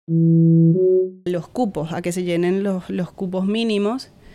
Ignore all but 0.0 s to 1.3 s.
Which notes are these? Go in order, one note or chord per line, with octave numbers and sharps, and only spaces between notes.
E3
F#3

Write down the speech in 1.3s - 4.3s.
los cupos, a que se llenen los, los cupos mínimos